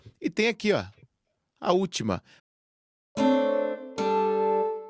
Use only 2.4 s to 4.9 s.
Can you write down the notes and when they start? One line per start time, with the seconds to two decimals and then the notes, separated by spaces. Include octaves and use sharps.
3.17 A3 C4 D4 C#5
3.98 G3 D4 A4